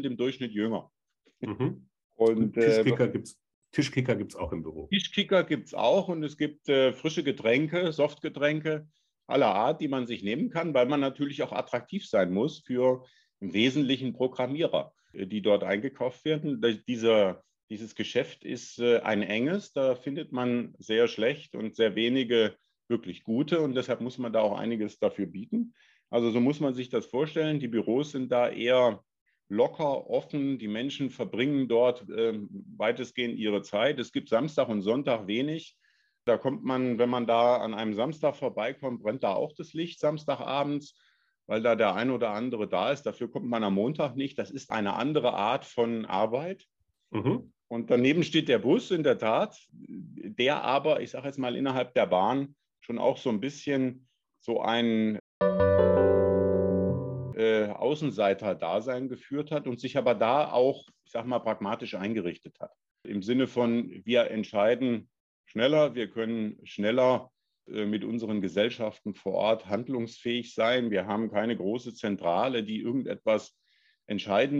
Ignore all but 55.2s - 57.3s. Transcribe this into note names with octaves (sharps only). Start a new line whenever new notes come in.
F#3 B4 D5
F#2 B4 D5
F#3 A4 C5
F#2 G4 B4
F#3
F#2
F#3
F#2
C3